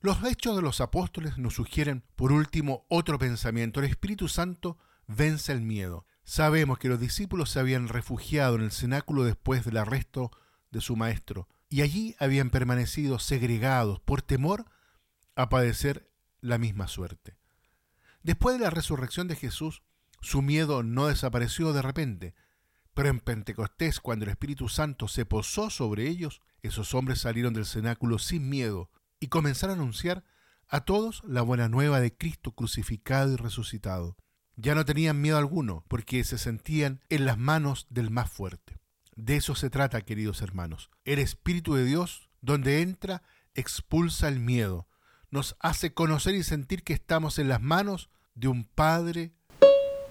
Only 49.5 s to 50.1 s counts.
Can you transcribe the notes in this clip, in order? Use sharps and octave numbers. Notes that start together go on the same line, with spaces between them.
C#5